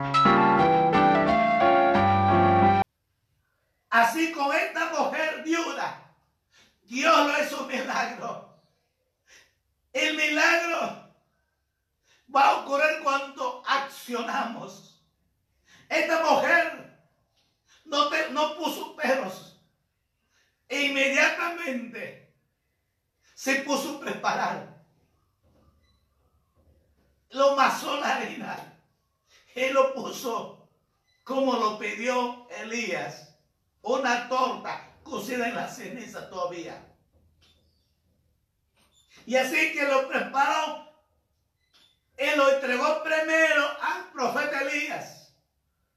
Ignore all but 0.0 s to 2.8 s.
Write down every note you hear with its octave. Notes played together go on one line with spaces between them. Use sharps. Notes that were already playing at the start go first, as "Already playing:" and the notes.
Already playing: C#3
E6
G3 A#3 C#4 F4
A5
E3 G5
G3 D4 A4 G5
E5
A3 F5
C#4 F4 C#5 G5
G2 G5
F3 A3 C#4
G3